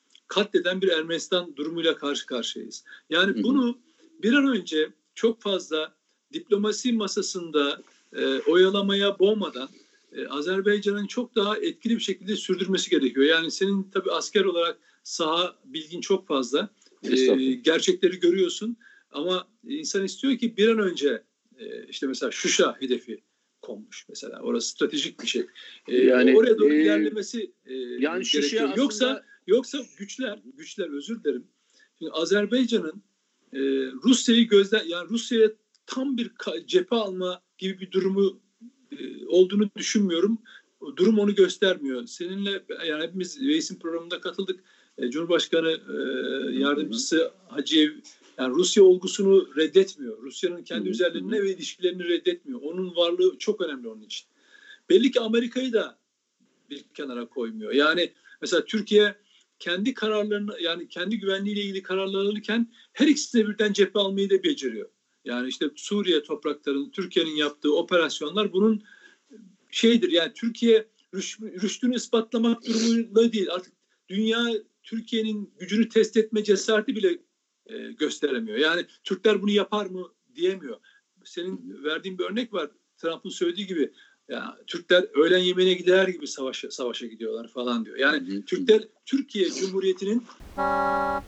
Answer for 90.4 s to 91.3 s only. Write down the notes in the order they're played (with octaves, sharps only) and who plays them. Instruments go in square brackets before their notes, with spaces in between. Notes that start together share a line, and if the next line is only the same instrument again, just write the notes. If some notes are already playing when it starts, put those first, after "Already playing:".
[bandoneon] G3 C#4